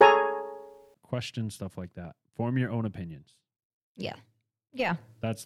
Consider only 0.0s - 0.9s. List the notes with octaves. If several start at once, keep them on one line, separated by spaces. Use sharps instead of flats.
G#4 A4 C#5 G#5 A#5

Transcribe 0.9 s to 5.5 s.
question stuff like that. Form your own opinions. Yeah. Yeah. That's